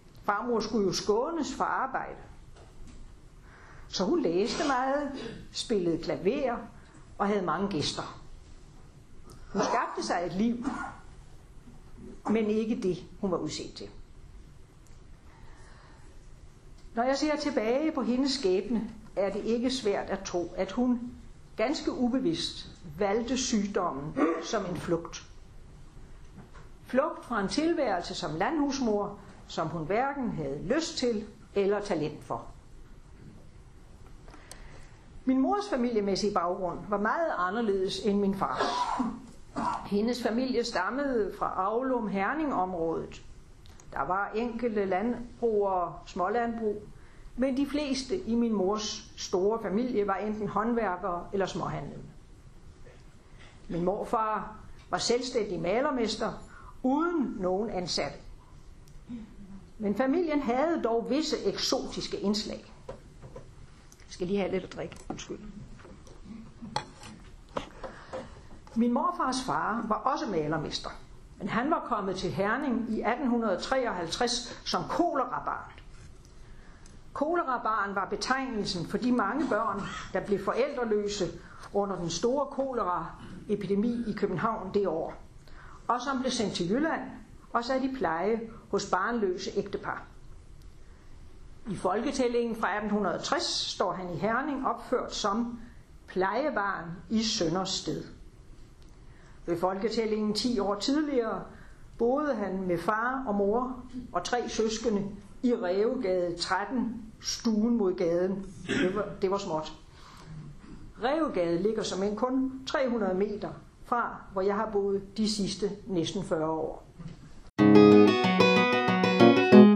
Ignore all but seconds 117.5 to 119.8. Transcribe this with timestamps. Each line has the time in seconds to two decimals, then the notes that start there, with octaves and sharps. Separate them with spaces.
117.59 G#2 C#3
117.75 G#4
117.91 B3
118.07 F#4
118.24 F#3
118.40 B4
118.56 B3
118.72 F#4
118.88 F#3
119.03 B4
119.20 A#2 C#4
119.36 F#4
119.52 B2 G#3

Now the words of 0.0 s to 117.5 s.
Farmor skulle jo skånes for arbejde. Så hun læste meget, spillede klaver og havde mange gæster. Hun skabte sig et liv, men ikke det, hun var udset til. Når jeg ser tilbage på hendes skæbne, er det ikke svært at tro, at hun ganske ubevidst valgte sygdommen som en flugt. Flugt fra en tilværelse som landhusmor, som hun hverken havde lyst til eller talent for. Min mors familiemæssige baggrund var meget anderledes end min fars. Hendes familie stammede fra Aulum Herning-området. Der var enkelte landbrug og smålandbrug, men de fleste i min mors store familie var enten håndværkere eller småhandlende. Min morfar var selvstændig malermester uden nogen ansat. Men familien havde dog visse eksotiske indslag. Jeg skal lige have lidt at drikke. Undskyld. Min morfars far var også malermester, men han var kommet til Herning i 1853 som kolerabarn. Kolerabarn var betegnelsen for de mange børn, der blev forældreløse under den store koleraepidemi i København det år, og som blev sendt til Jylland og sat i pleje hos barnløse ægtepar. I folketællingen fra 1860 står han i Herning opført som plejebarn i Søndersted. Ved folketællingen 10 år tidligere boede han med far og mor og tre søskende i Revegade 13, stuen mod gaden. Det var, det var småt. Revegade ligger som en kun 300 meter fra, hvor jeg har boet de sidste næsten 40 år.